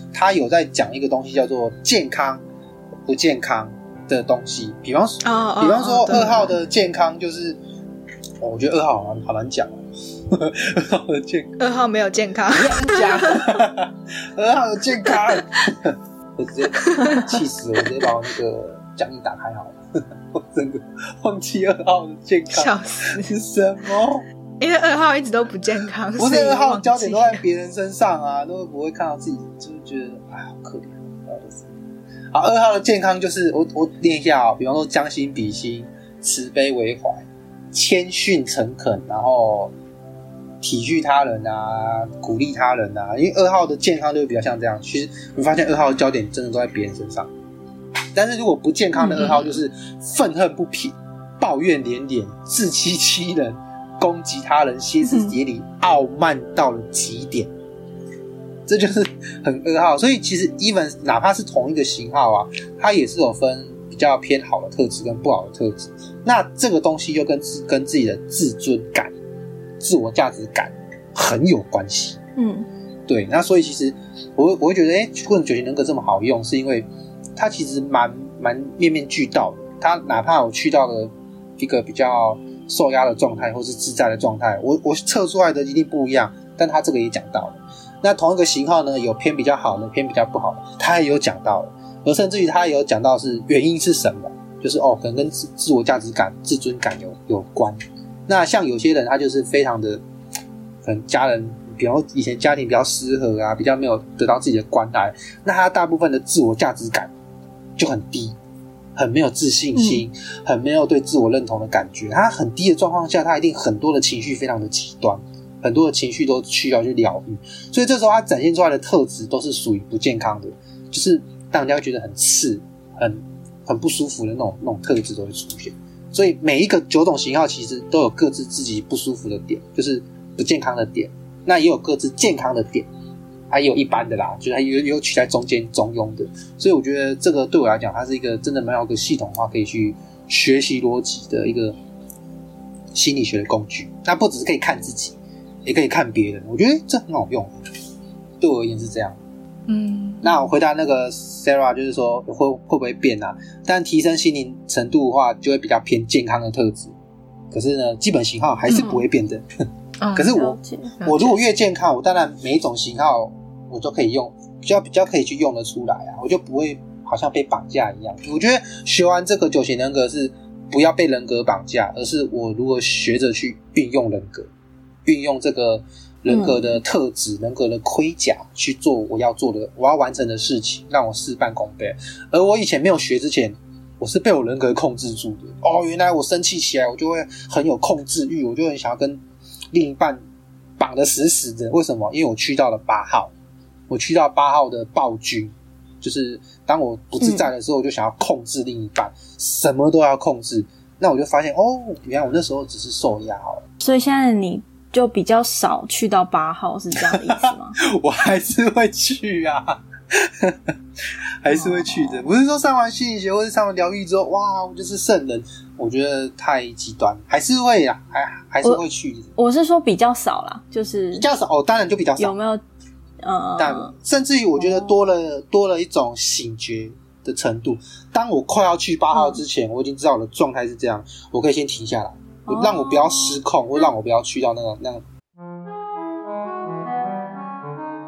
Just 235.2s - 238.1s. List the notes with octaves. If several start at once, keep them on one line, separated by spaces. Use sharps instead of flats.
F3
G#4
E4
G#3
F#4
E3
B3
G3
C#4
D3
D#4